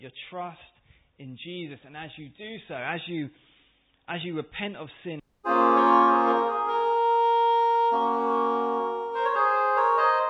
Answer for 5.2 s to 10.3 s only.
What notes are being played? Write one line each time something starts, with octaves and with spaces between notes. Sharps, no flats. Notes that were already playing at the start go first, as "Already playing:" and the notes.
A#3 C#4 F4 G#4 C5
A#4 C#5
G#4 C5
A#4
G#4
A#4
A#3 C#4 F#4
C5
C#5
G#4 C5
A#4 C#5
C5 D#5